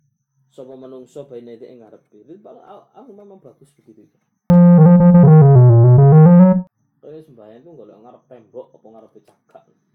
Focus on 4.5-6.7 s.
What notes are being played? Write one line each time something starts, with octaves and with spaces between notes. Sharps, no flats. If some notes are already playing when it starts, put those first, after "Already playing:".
Already playing: F3
D#3
F3
F3
F3
C#3
D#3
C#3
B2
A#2
B2
C#3
D#3
F3
F#3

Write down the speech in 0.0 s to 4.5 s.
sapa menungso baine ing ngarepe. Itu aku memang bagus begitu itu.